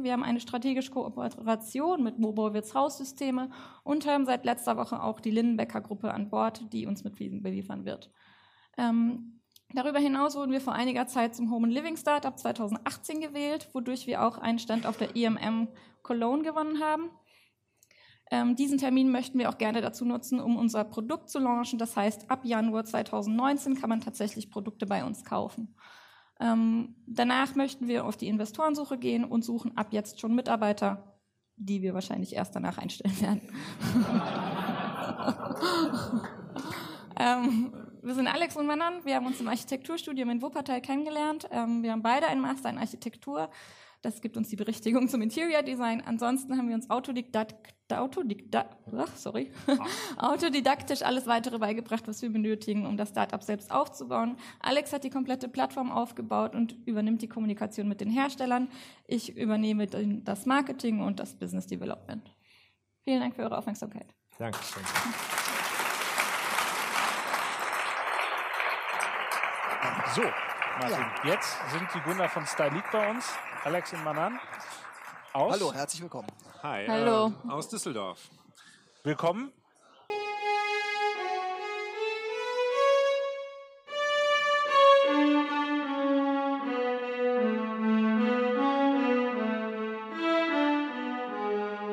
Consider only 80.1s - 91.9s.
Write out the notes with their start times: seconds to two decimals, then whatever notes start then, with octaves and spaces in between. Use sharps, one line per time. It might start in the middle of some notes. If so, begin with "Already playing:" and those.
Already playing: G#4
80.40 G#4
81.18 F#4
81.57 G#4
81.96 A4
82.35 B4
82.74 C#5
83.91 D5
84.69 C#5
85.08 D4
85.47 D4
85.86 C#4
86.64 B3
87.02 B3
87.41 A3
87.80 A3
88.19 B3
88.58 C#4
88.97 B3
89.36 A3
89.75 A3
90.14 E4
90.53 D4
90.92 B3
91.31 G#3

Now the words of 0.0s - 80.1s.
Wir haben eine strategische Kooperation mit Mobowitz Haussysteme und haben seit letzter Woche auch die Linnenbecker Gruppe an Bord, die uns mit Wiesen beliefern wird. Ähm, darüber hinaus wurden wir vor einiger Zeit zum Home and Living Startup 2018 gewählt, wodurch wir auch einen Stand auf der EMM Cologne gewonnen haben. Ähm, diesen Termin möchten wir auch gerne dazu nutzen, um unser Produkt zu launchen. Das heißt, ab Januar 2019 kann man tatsächlich Produkte bei uns kaufen. Ähm, danach möchten wir auf die Investorensuche gehen und suchen ab jetzt schon Mitarbeiter, die wir wahrscheinlich erst danach einstellen werden. ähm, wir sind Alex und Manon. Wir haben uns im Architekturstudium in Wuppertal kennengelernt. Ähm, wir haben beide einen Master in Architektur. Das gibt uns die Berichtigung zum Interior Design. Ansonsten haben wir uns Autodidakt, Autodidakt, ach, sorry, autodidaktisch alles weitere beigebracht, was wir benötigen, um das Startup selbst aufzubauen. Alex hat die komplette Plattform aufgebaut und übernimmt die Kommunikation mit den Herstellern. Ich übernehme das Marketing und das Business Development. Vielen Dank für eure Aufmerksamkeit. Dankeschön. So, Martin, jetzt sind die Gründer von Styleek bei uns, Alex und Manan. Aus. Hallo, herzlich willkommen. Hi, Hallo. ähm, aus Düsseldorf. Willkommen.